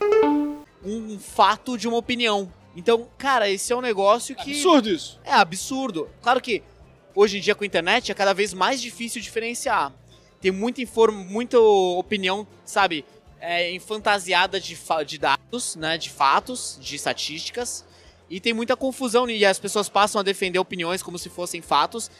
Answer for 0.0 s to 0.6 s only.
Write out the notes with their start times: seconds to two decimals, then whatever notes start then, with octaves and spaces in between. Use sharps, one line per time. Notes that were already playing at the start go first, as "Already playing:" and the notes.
0.01 G#4
0.12 A4
0.23 D4